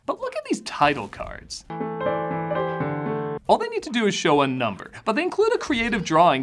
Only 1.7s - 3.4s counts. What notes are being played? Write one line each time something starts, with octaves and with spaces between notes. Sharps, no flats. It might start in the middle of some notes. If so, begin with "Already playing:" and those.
Already playing: E3 A3
A3
C5
E3 D5
E3
D5
G4 C5
D3
A3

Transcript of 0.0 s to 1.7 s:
But look at these title cards.